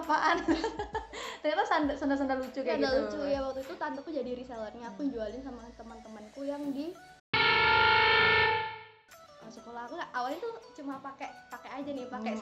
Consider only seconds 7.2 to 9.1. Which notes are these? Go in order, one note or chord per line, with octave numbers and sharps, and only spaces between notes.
A4 A#4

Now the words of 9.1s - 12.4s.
uh, sekolah. Aku awalnya tuh cuma pakai pakai aja nih pakai Hmm.